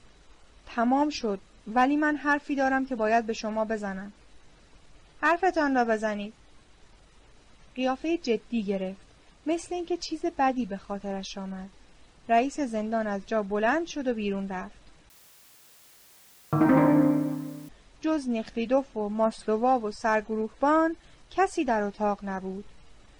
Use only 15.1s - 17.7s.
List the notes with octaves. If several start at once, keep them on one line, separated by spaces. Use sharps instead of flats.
D#3
D#4
C4
D4